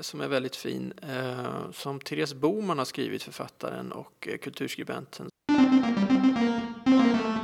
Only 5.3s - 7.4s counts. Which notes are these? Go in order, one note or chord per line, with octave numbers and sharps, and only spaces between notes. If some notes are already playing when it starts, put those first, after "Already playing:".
D4
C4
C4
A#3
G3
C4
C4
A#3
C4
A#3
A3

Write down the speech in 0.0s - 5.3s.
som är väldigt fin. Eh, som Therese Boman har skrivit, författaren och eh, kulturskribenten